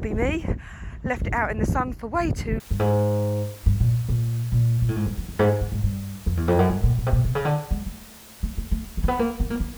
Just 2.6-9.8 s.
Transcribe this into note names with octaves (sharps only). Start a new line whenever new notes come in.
G2
G#2
G2
A#2
A#2
A#2
A#2
A2
G#2
G2
F2
F2
G#2
G#2
G#2
G2
F2
E2
F2
F#2
G2
A#2
B2
C3
B2
C3
C#3
D3
G#3
A3
A3
A3
A3
A3
A#3
B3
A#3
B3
A#3
B3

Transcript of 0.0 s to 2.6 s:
be me. Left it out in the sun for way too